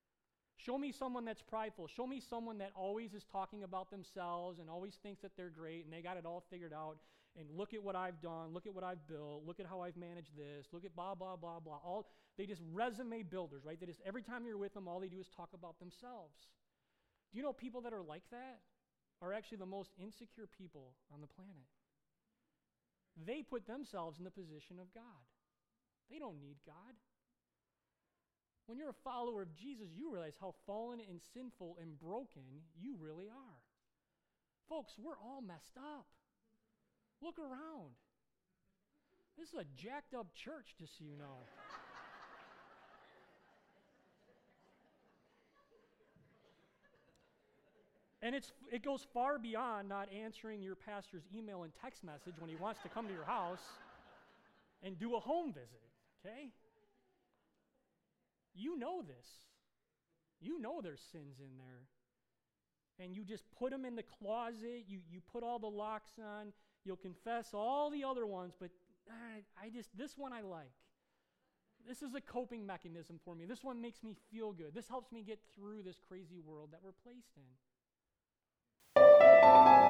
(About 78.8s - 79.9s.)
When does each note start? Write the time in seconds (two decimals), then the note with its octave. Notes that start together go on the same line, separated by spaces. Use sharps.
78.96 D5
79.21 E5
79.43 A5
79.55 A5
79.66 G#5